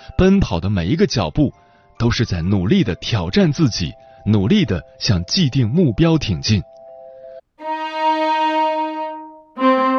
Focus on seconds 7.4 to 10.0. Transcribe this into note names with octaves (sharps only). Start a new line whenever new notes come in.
D#4
C4